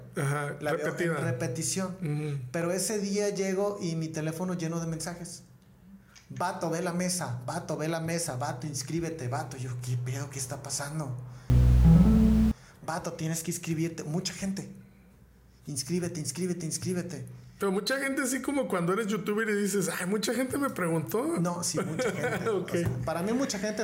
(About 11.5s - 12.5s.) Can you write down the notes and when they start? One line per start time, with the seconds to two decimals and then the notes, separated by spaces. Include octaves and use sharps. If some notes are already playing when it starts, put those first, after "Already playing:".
Already playing: B1 B2 B3
11.85 E3
11.95 F#3
12.05 A3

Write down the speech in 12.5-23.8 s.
Vato, tienes que inscribirte. Mucha gente. Inscríbete, inscríbete, inscríbete. Pero mucha gente, así como cuando eres youtuber y dices, ay, mucha gente me preguntó. No, sí, mucha gente. Ok. O sea, para mí mucha gente